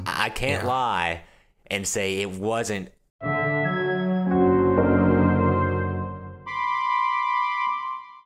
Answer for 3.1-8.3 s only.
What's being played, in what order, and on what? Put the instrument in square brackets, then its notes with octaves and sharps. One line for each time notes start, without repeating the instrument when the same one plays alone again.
[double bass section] D3 [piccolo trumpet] E5
[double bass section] F#3 [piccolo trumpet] G#6
[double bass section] F#1 D3 F#3 [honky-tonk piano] C#4 F#4 [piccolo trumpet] C5
[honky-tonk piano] C#4 D#4 A#4
[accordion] B5 C6 D6